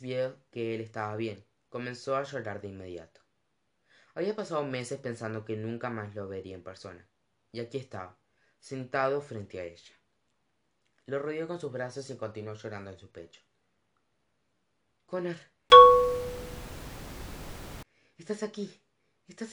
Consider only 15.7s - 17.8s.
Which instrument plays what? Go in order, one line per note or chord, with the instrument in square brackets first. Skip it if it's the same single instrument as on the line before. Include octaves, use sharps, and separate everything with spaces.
[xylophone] B4 C#6